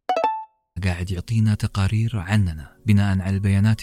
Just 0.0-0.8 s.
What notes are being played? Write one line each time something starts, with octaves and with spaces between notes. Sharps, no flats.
F#5
E5
A5